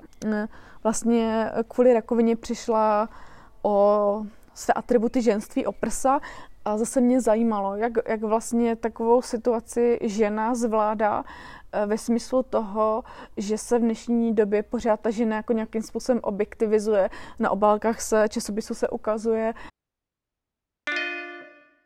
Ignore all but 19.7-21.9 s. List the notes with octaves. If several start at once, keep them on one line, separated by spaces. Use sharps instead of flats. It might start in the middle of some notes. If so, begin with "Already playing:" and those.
D4 F4 D#5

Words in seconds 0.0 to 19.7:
vlastně kvůli rakovině přišla o své atributy ženství, o prsa a zase mě zajímalo, jak, jak vlastně takovou situaci žena zvládá eh, ve smyslu toho, že se v dnešní době pořád ta žena jako nějakým způsobem objektivizuje. Na obálkách se časopisu se ukazuje,